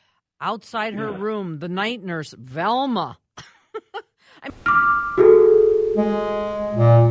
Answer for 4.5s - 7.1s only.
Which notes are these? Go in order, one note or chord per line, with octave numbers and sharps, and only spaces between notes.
D6 F6
F#4 G#4 A4
G#3
A#2